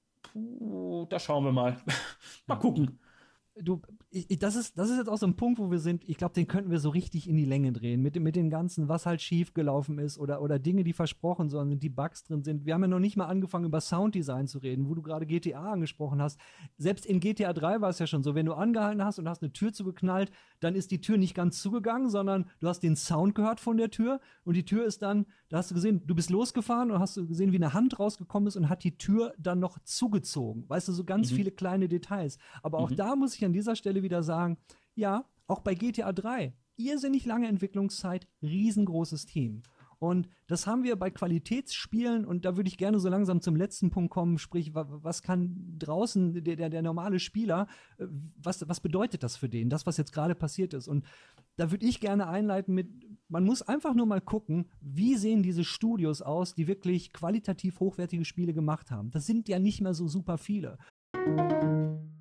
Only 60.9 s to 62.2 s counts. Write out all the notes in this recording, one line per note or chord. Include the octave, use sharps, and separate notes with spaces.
F#4
D#3
F4
D#4
D#3